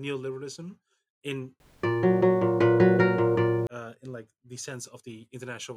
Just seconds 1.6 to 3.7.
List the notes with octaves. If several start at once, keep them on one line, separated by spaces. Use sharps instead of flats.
A#2 D5
F#3
F#3
A#2
A#2 B4
F#3 B4
F#3 A#4
A#2
A#2 D5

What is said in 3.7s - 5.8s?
uh in like the sense of the international